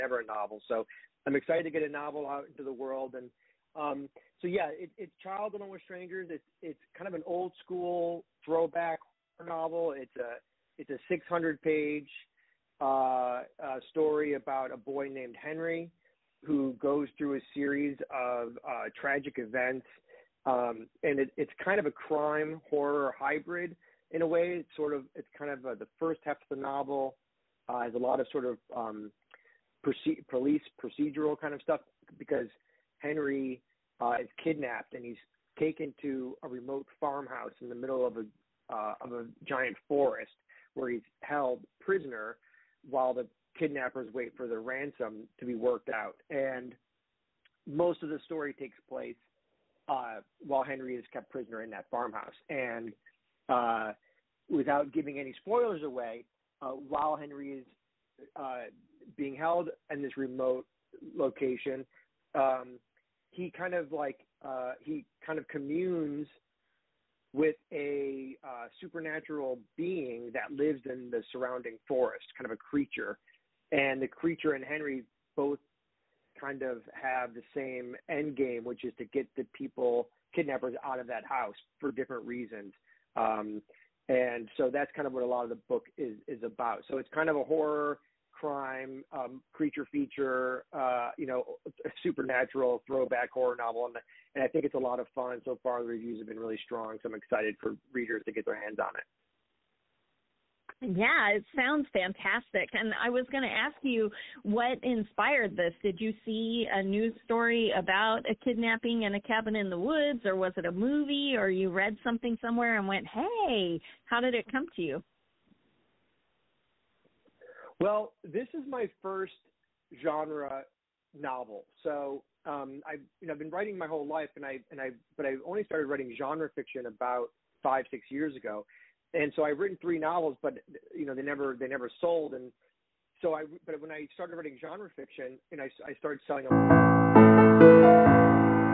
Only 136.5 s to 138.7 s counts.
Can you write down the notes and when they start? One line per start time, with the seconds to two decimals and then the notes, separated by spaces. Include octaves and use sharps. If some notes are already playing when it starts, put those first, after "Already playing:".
Already playing: A1 A2
136.70 A1
137.15 A2 A4
137.37 A4
137.60 E3 B4
137.83 F5
138.06 A1